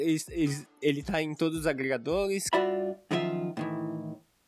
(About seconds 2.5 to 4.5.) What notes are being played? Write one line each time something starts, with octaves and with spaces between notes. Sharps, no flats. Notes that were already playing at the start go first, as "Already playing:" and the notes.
G2 F4 F#4 D5 E5 B5
F#2 D#3 F3 E4 F4 E5
A2 D#3 E3